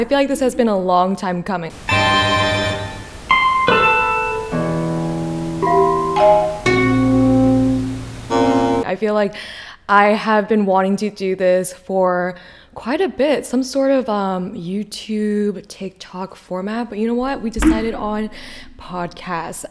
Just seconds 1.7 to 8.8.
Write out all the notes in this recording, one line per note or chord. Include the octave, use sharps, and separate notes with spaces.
G2 D#5 G5 A5 C6 A6
C6
A4 B4
E2 B2 E3
G4 F5 B5 C6
D#5 F#5 G#5
A#1 C4 F#4
A#2 C4 C#4